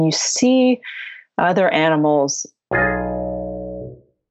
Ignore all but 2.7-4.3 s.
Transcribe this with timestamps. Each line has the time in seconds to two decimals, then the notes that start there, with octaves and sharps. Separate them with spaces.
2.71 B1 F4 G#4 D#5